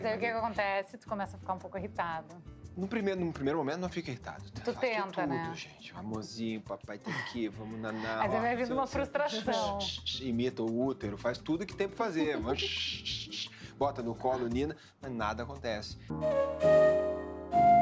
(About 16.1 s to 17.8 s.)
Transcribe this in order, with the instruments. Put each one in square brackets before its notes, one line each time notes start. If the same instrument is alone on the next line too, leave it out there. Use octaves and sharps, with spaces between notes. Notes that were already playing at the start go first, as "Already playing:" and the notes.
Already playing: [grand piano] D#2 D#3 A#3 C#4
[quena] D#5
C#5
[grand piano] D#2 D#3 F#3 C#4 G#4 [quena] D#5
[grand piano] C#2 C3 D#3 [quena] F5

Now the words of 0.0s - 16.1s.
Ah, mas aí o que, que acontece? Tu começa a ficar um pouco irritado. No primeiro, no primeiro momento não fica irritado. Tu tenta, tudo, né? gente. Amorzinho, papai tá aqui, vamos naná. Mas vai vindo uma frustração. Imita o útero, faz tudo que tem pra fazer. Bota no colo Nina, mas nada acontece.